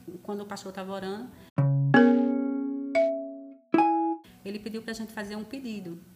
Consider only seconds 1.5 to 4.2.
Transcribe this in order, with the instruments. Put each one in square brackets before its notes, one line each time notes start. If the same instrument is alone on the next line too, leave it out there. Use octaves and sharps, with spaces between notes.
[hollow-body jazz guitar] C#3
[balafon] B3 A#4 [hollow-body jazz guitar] C#4 G#4 C#5
[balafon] E5
[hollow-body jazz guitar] E4 G#5